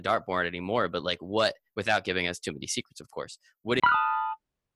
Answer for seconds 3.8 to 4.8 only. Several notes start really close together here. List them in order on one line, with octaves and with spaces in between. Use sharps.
B5 F6 F#6 D#6 A5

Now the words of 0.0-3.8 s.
dartboard anymore, but like what, without giving us too many secrets, of course, what mm-hmm.